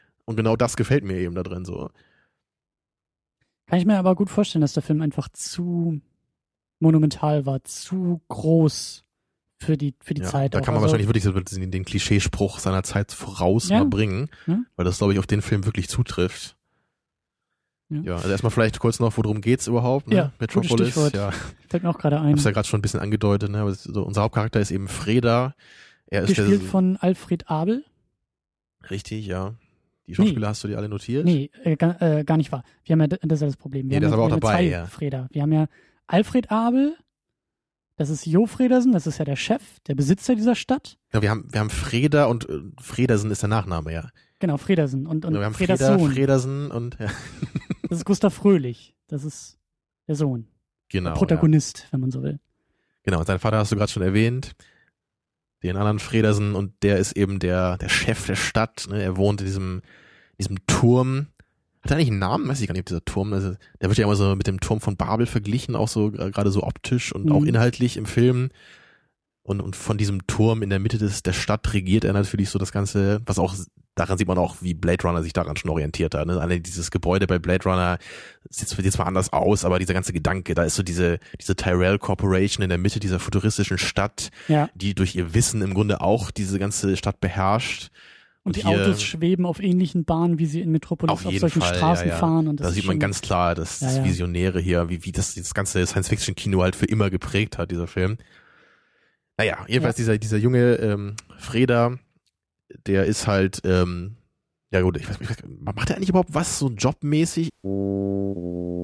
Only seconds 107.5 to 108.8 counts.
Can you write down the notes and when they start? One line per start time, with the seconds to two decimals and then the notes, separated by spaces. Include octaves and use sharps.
107.65 G2
108.36 F2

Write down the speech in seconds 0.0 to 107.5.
Und genau das gefällt mir eben da drin so. Kann ich mir aber gut vorstellen, dass der Film einfach zu monumental war, zu groß für die, für die Ja, Zeit. da auch. kann man Also, wahrscheinlich wirklich so den, den Klischeespruch seiner Zeit voraus Ja. mal bringen, Ja. weil das, glaube ich, auf den Film wirklich zutrifft. Ja. Ja, also erstmal vielleicht kurz noch, worum geht's überhaupt? Ne? Ja, Metropolis, ja. Fällt mir auch gerade ein. hab's ja gerade schon ein bisschen angedeutet, ne? aber so, unser Hauptcharakter ist eben Freda. Er ist Gespielt der, von Alfred Abel. richtig, ja. Die Schauspieler hast du dir alle notiert? Nee, äh, gar, äh, gar nicht wahr. Wir haben ja, das ist ja das Problem. Wir Nee, haben ist ja, aber auch dabei, ja ja. zwei Freda. Wir haben ja Alfred Abel, das ist Jo Fredersen, das ist ja der Chef, der Besitzer dieser Stadt. Ja, wir haben, wir haben Freda und äh, Fredersen ist der Nachname, ja. Genau, Fredersen. Und, und ja wir haben Freders Freda, Sohn. Fredersen und ja, Das ist Gustav Fröhlich. Das ist der Sohn. genau. der Ja. Protagonist, wenn man so will. Genau, und seinen Vater hast du gerade schon erwähnt. Den anderen Fredersen und der ist eben der, der Chef der Stadt. Ne? Er wohnt in diesem, diesem Turm. Hat er eigentlich einen Namen? Weiß ich gar nicht, ob dieser Turm, also, der wird ja immer so mit dem Turm von Babel verglichen, auch so äh, gerade so optisch und Mhm. auch inhaltlich im Film. Und, und von diesem Turm in der Mitte des, der Stadt regiert er natürlich so das Ganze, was auch, daran sieht man auch, wie Blade Runner sich daran schon orientiert hat. Ne? Dieses Gebäude bei Blade Runner sieht sieht zwar anders aus, aber dieser ganze Gedanke, da ist so diese, diese Tyrell Corporation in der Mitte dieser futuristischen Stadt, Ja. die durch ihr Wissen im Grunde auch diese ganze Stadt beherrscht. Und, die hier- Autos schweben auf ähnlichen Bahnen, wie sie in Metropolis auf, Auf solchen Fall, Straßen ja, ja. fahren. Und das da sieht man ganz klar, dass das Ja, ja. Visionäre hier, wie, wie das, das ganze Science-Fiction-Kino halt für immer geprägt hat, dieser Film. Naja, jedenfalls dieser, dieser junge ähm, Freda, der ist halt, ähm, ja gut, ich weiß, ich weiß, macht er eigentlich überhaupt was so jobmäßig?